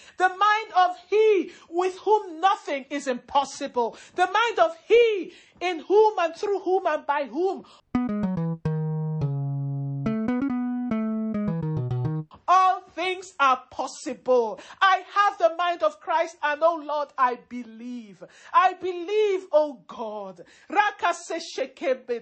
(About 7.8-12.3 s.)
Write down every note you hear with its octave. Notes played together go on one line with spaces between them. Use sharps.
B3
G#3
F#3
E3
D#3
C#3
A3
B3
C#4
B3
A3
G#3
E3
D#3
B2
B2
D#3